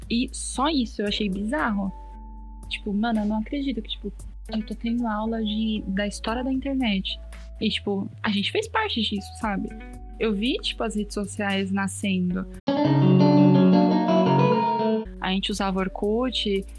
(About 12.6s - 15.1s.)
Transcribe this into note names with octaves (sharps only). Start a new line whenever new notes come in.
C#4
D4
C#3 D#4
F#3
C#3 D4
F#3
F#3 C#4
A#3 D4
A#3 D#4
F#3 E4
C#3 A#4
A3 B4
A#4
A3
A3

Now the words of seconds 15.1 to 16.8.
A gente usava Orkut,